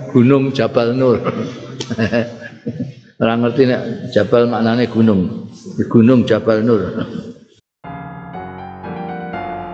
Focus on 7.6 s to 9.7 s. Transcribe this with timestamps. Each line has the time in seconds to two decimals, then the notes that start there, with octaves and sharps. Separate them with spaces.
7.84 F1 D#2 C#3 F5
8.33 F#1 F#2 C#3 F#3 F#5
8.58 G5
8.83 F2 D3 G3 A#3 G#5
8.96 G5
9.09 F#5
9.20 F#5
9.33 G1 F#2 D3 F3 F5